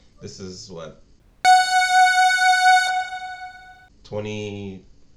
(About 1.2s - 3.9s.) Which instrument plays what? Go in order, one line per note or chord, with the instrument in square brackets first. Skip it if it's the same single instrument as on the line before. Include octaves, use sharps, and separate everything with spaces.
[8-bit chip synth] F#5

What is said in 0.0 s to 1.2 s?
this is what